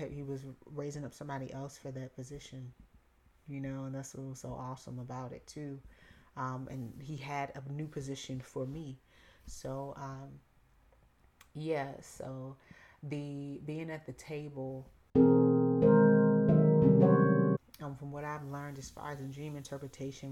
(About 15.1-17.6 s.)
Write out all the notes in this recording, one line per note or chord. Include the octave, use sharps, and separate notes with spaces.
B2 E3 A3 C4 G#4 A#4
D#3 G#3 A#4 C5
D3 D#3 F#3 D#4 F#4 E5
C3 G3 C#4
F#3 C5 C#5 F#5